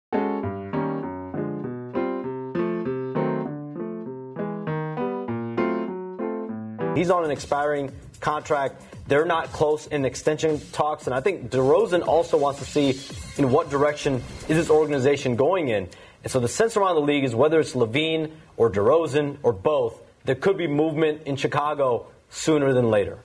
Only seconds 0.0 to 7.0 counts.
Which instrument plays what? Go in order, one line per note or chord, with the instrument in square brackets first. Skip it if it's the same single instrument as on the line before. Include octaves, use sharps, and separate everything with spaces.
[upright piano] G#3 C#4 F#4 A4
G2
D#3 G3 A#3 C#4
F#2
D3 F3 G#3
B2
G3 C4 F4
C3
F3 A3
C3
D#3 F#3 A3 C4
D3
F3 A3
C3
E3 G#3
D#3
G3 B3
A#2
F#3 A3 C4 F4
F#3
A3 C4 F4 A4
A2
E3 G3 B3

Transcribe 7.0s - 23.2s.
He's on an expiring contract. They're not close in extension talks. And I think DeRozan also wants to see in what direction is this organization going in. And so the sense around the league is whether it's LaVine or DeRozan or both, there could be movement in Chicago sooner than later.